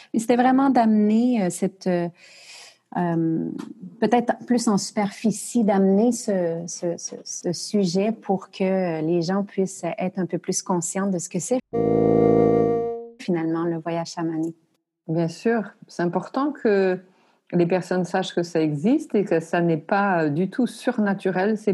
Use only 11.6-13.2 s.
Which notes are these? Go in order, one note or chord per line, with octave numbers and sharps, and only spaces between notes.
A1 A#3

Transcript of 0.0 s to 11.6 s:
C'était vraiment d'amener cette peut-être plus en superficie d'amener ce, sujet pour que les gens puissent être un peu plus conscients de ce que c'est